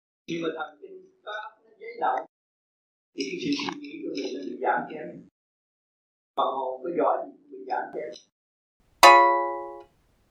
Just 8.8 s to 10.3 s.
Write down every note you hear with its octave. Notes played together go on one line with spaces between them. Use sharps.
F4 G#4 C#5 B5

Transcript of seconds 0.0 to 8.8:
khi mà thần kinh khóa óc nó giấy động, thì cái sự suy nghĩ của mình nó bị giảm kém. Phần hồn có giỏi gì cũng bị giảm kém.